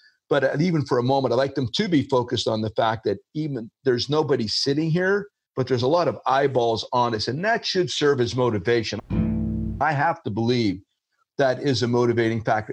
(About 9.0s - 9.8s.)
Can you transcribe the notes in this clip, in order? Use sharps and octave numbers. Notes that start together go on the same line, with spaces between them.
B1 G2 E3 A3